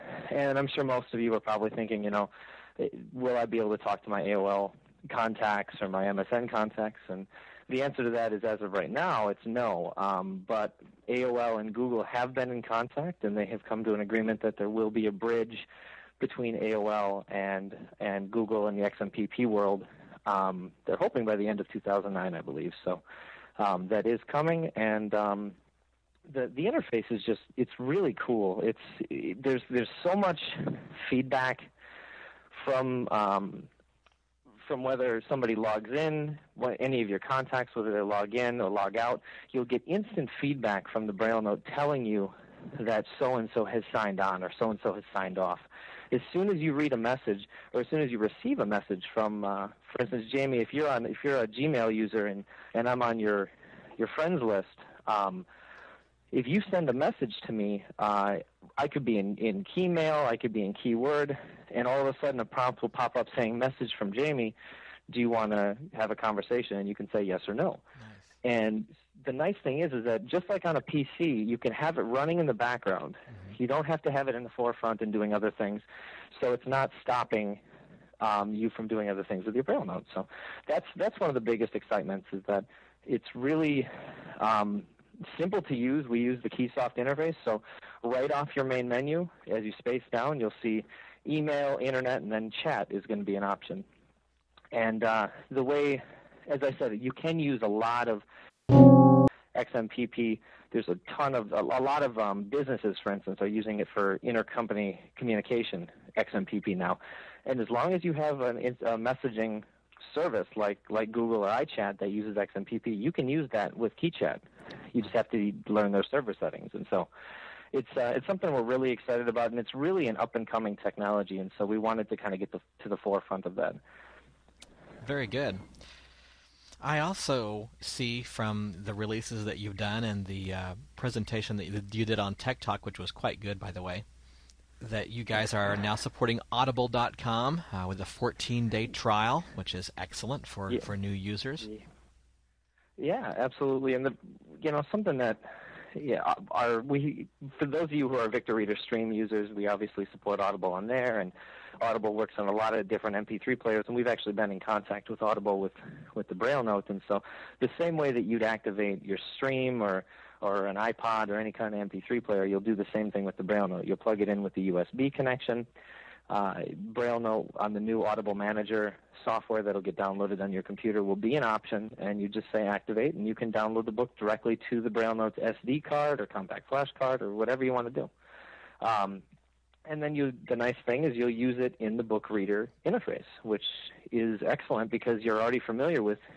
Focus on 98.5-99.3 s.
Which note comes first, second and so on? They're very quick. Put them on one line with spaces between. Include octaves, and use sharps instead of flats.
C3 C#4 F3 C4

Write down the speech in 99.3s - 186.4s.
XMPP. There's a ton of a, a lot of um, businesses, for instance, are using it for intercompany communication. XMPP now, and as long as you have an, a messaging service like like Google or iChat that uses XMPP, you can use that with KeyChat. You just have to learn their server settings, and so it's uh, it's something we're really excited about, and it's really an up and coming technology, and so we wanted to kind of get the, to the forefront of that. Very good. I also see from the releases that you've done and the uh, presentation that you did on Tech Talk, which was quite good, by the way, that you guys are now supporting Audible.com uh, with a 14-day trial, which is excellent for, Yeah. for new users. Yeah, absolutely. And the you know something that yeah uh, our we for those of you who are Victor Reader Stream users, we obviously support Audible on there, and Audible works on a lot of different MP3 players, and we've actually been in contact with Audible with with the Braille Note, and so the same way that you'd activate your Stream or or an iPod or any kind of MP3 player, you'll do the same thing with the Braille Note. You'll plug it in with the USB connection. Uh, Braille Note on the new Audible Manager software that'll get downloaded on your computer will be an option, and you just say activate, and you can download the book directly to the Braille Notes SD card or compact flash card or whatever you want to do. Um, and then you, the nice thing is you'll use it in the book reader interface, which is excellent because you're already familiar with